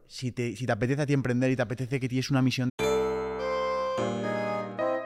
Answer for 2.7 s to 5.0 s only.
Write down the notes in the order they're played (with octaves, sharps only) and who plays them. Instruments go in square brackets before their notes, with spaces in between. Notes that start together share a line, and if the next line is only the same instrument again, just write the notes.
[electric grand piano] C2 D7 [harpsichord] A4 D5
[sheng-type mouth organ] C5 C6 D6
[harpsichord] G2 [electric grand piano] A#2
[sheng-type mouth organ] D#4 G#4 G#5
[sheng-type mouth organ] C4 E4 [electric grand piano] D#5